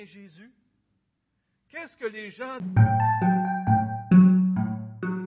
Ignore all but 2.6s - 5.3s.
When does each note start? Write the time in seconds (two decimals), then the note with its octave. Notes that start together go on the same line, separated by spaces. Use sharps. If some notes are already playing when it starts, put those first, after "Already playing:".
Already playing: F#3
2.77 A2 G5
3.00 A5
3.22 F#3 G5
3.45 G5
3.67 A2 G5
4.11 F#3
4.56 A2
5.03 F#3